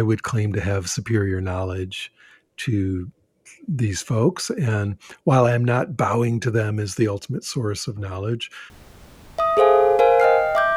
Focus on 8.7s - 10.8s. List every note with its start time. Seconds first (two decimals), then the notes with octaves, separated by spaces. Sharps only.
9.38 E5 D#6
9.57 G#4 A4 C5 F5 G#5
9.99 A#4 C5 F5 G#5
10.20 D#5 G5 F6 C7
10.55 E5 D6 G6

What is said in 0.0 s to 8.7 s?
would claim to have superior knowledge to these folks. And while I'm not bowing to them as the ultimate source of knowledge,